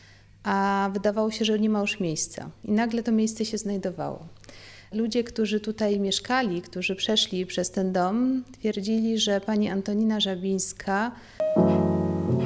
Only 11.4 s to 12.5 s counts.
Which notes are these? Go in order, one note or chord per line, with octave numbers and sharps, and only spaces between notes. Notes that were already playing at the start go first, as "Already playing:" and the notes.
Already playing: D#5
F#2 E3 A3
C3 F#3 A3